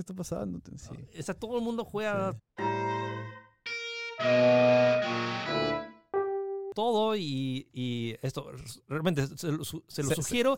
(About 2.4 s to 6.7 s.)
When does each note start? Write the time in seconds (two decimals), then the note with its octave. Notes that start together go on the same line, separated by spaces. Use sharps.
2.58 A2 G3 C5 A#5
3.66 A#4
4.20 B2 G#3 A#3 D#5
5.02 A#2 F#3 G#3 G5
5.46 D2 A#2 E4 B4
6.14 G4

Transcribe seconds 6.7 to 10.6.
todo y, y esto realmente se, lo se lo sugiero.